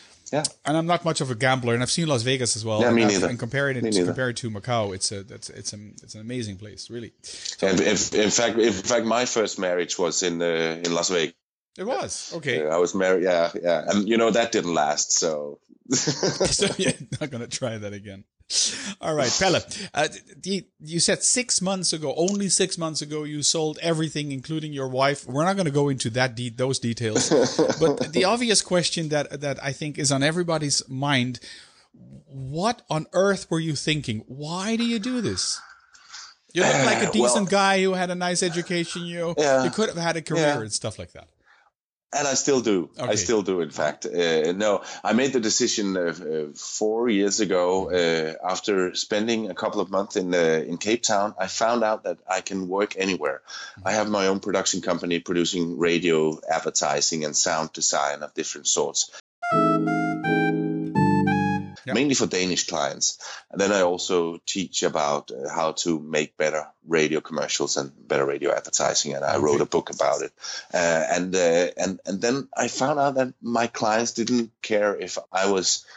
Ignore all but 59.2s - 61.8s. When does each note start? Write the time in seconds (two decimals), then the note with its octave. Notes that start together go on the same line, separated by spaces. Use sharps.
59.43 F5
59.50 E3 A3 C4 D#4 G#4 E5
59.87 F5
60.23 E3 A3 C4 D#4 G#4 G5
60.95 G2 D3 F3 A5
61.27 G5
61.31 G#5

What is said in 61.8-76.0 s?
yep. mainly for Danish clients. And then I also teach about uh, how to make better radio commercials and better radio advertising. And I okay. wrote a book about it. and and and then I found out that my clients didn't care if I was